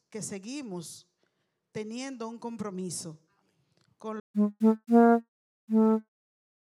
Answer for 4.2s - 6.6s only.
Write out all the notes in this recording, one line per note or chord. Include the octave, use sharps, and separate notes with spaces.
G#3
A3
A#3
A3